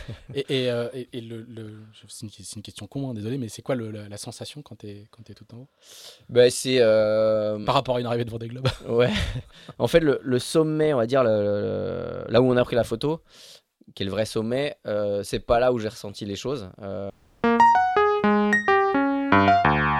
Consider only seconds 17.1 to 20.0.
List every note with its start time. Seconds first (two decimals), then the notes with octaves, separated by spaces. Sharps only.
17.44 A#3
17.60 A#5
17.75 F#5
17.96 G#4
18.24 G#3
18.53 A#6
18.68 G4
18.94 C#4
19.32 G2
19.48 F5
19.64 D2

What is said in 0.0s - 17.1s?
Et, et, euh, et- le, le- c'est une, question con, hein, désolé, mais c'est quoi le- la, la sensation quand tu es, tout en haut? Bah, c'est. euh, Par rapport à une arrivée devant des globes Ouais. En fait, le, le sommet, on va dire, le- là où on a pris la photo, qui est le vrai sommet, euh, c'est pas là où j'ai ressenti les choses.